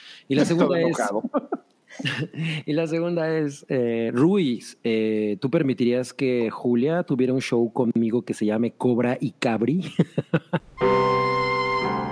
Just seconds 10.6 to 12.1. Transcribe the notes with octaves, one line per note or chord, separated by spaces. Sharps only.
C3 G3 B3 C6
D2 C3 G3